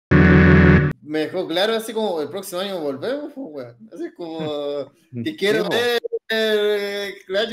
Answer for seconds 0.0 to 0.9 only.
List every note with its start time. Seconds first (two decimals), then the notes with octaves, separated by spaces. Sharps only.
0.11 E2 D3 F#3